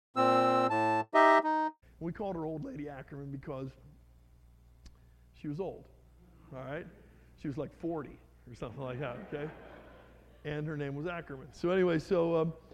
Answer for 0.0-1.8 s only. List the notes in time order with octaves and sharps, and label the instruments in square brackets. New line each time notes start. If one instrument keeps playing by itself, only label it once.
[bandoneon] A#2 C4 E6
A2 A5
D#4 G4 D#5 E5
D#4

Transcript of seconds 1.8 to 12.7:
We called her Old Lady Ackerman because she was old, all right? She was like 40 or something like that, okay? And her name was Ackerman. So, anyway, so um,